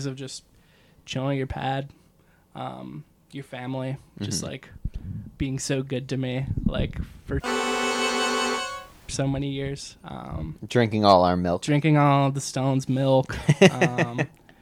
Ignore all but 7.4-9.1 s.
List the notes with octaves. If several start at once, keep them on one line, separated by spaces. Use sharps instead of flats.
B3 G4 A4 C5 C#5 F#5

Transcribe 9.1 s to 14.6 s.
so many years. Um, Drinking all our milk. drinking all the Stones milk. Um,